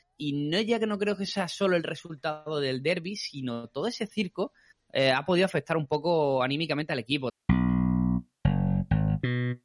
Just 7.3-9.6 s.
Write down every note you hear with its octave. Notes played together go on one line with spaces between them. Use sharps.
B1
F#1
G#1
B2